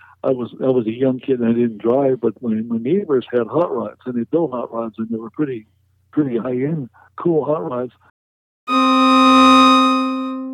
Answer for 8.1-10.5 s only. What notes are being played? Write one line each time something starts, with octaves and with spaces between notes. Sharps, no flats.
C4 D#6